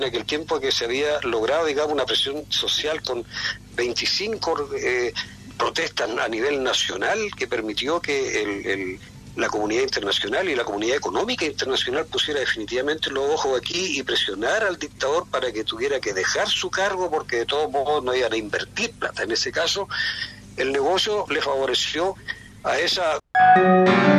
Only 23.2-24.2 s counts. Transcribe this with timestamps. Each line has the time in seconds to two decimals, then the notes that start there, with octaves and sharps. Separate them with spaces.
23.35 G#1 F#5 G#6
23.56 F#3 D#6 A#6
23.86 A#2 C#3 G3
24.04 G3 D4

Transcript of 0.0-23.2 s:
en aquel tiempo que se había logrado, digamos, una presión social con 25 eh, protestas a nivel nacional que permitió que el, la comunidad internacional y la comunidad económica internacional pusiera definitivamente los ojos aquí y presionar al dictador para que tuviera que dejar su cargo porque de todos modos no iban a invertir plata. En ese caso, el negocio le favoreció a esa